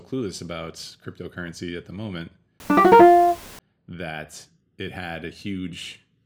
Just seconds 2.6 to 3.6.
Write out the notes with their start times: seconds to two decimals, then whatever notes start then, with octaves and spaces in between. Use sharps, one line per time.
2.70 D4
2.77 G4
2.84 F#4
2.92 A#4
2.99 F4